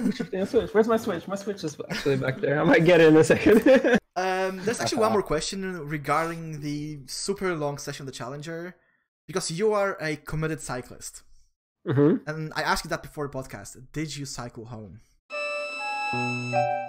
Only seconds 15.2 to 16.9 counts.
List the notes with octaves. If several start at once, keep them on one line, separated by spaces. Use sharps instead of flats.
D5 E6
G#5
B2
D5 F#5 G5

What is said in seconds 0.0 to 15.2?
We should on Switch. Where's my Switch? My Switch is actually back there. I might get it in a second. um, there's actually one more question regarding the super long session of the Challenger, because you are a committed cyclist, mm-hmm. and I asked you that before the podcast. Did you cycle home